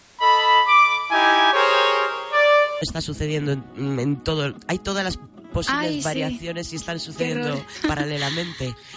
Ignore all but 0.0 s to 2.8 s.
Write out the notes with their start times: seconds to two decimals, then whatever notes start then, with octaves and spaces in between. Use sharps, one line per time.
0.20 A4 D#5 B5
0.67 D6
1.11 D#4 E4 G4 G#5
1.52 G4 G#4 A#4 C5 C#5
2.32 D5